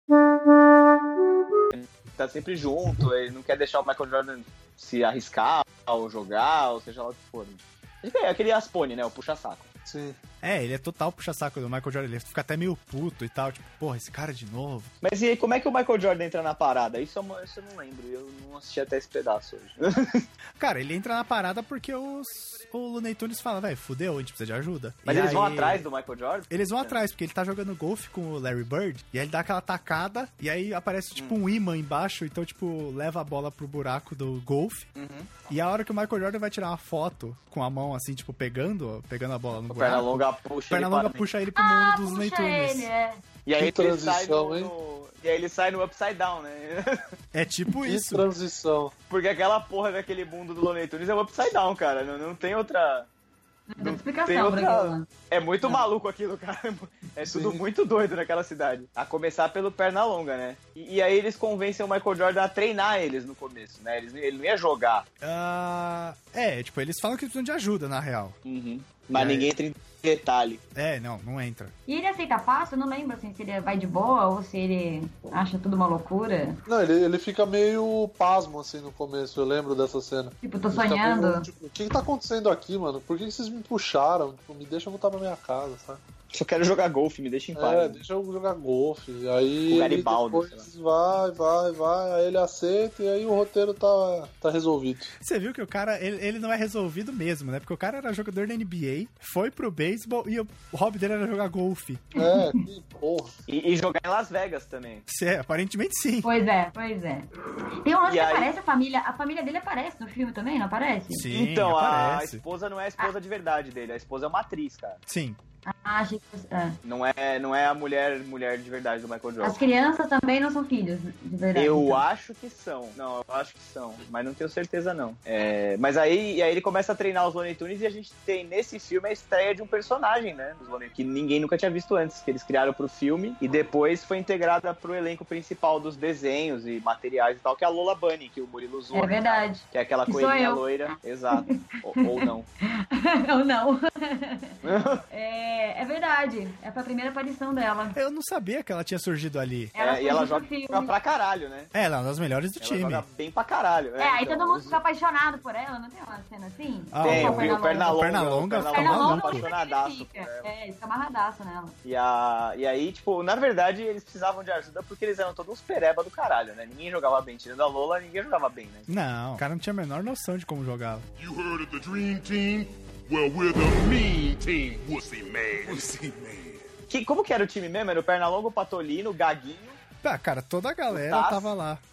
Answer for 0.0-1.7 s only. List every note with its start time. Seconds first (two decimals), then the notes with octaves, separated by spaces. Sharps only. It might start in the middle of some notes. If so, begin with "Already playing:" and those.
0.09 D4
0.45 D4
1.16 F#4
1.51 G#4